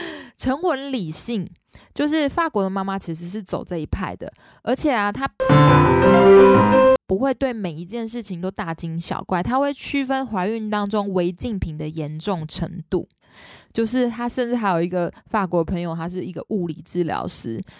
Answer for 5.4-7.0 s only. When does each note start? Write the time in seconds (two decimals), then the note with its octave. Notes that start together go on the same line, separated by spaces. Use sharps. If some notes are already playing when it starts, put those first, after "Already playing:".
Already playing: C5
5.49 D3
5.67 F2 B4
5.85 C3
6.02 G3 C5
6.14 F5
6.19 G3
6.26 G4
6.37 C4 B4
6.54 G#2
6.71 C4 C5